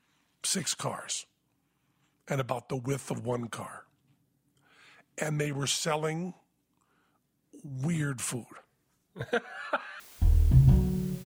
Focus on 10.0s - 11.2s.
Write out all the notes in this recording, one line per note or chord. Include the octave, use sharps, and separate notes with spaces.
D#1
C3
D3 F#3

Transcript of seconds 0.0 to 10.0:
six cars and about the width of one car. And they were selling weird food.